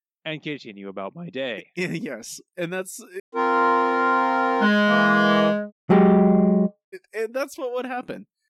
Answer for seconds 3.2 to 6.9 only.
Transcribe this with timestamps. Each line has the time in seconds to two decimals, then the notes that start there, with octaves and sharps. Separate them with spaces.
3.35 C4 F4 A#4
4.62 G#3
4.87 E3 A#3
5.90 F#3 G#3 G4